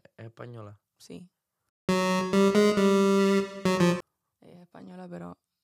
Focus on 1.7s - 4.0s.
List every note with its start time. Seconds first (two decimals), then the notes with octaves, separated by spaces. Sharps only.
1.89 F#3
2.33 G3
2.55 G#3
2.77 G3
3.65 F#3
3.80 F3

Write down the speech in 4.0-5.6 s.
ella es española, pero